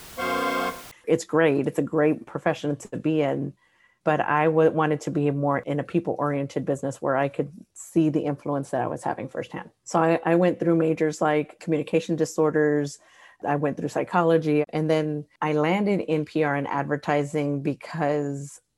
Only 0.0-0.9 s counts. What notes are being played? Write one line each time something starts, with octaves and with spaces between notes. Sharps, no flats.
F#2 B3 C5 F5 C6 C#6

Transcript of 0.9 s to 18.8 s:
it's great it's a great profession to be in but I w- wanted to be more in a people oriented business where I could see the influence that I was having firsthand. So I, I went through majors like communication disorders. I went through psychology and then I landed in PR and advertising because